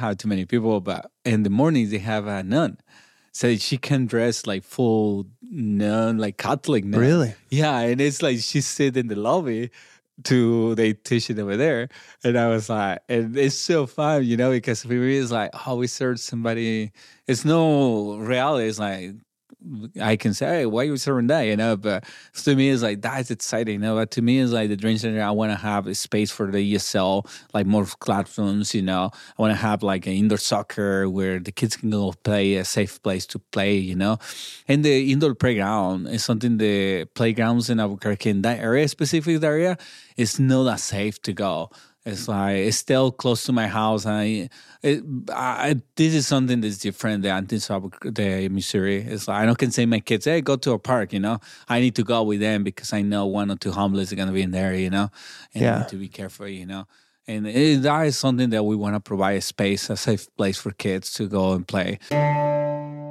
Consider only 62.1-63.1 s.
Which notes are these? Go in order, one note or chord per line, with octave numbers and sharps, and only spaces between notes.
D3